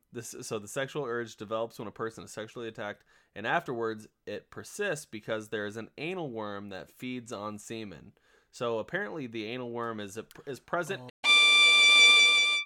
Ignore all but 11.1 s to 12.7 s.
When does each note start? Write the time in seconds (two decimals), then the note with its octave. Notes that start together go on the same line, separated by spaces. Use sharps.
11.26 D6